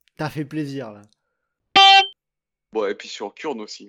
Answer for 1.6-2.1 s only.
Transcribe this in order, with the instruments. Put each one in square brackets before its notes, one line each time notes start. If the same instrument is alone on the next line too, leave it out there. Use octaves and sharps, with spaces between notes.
[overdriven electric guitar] G4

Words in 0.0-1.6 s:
t'a fait plaisir, là.